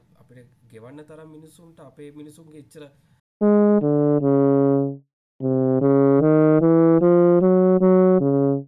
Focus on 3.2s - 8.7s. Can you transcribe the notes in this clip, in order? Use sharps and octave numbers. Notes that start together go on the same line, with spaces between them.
G#3
D3
C#3
C3
C#3
D#3
E3
F3
F#3
F#3
C#3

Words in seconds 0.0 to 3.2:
අපට ගෙවන්න තරම් මිනිසුන්ට අපේ මිනිසුන්ගේ එච්චර